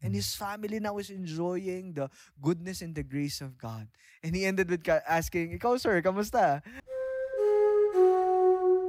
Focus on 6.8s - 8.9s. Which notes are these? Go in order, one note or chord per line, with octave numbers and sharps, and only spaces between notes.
C5
G#4
F#4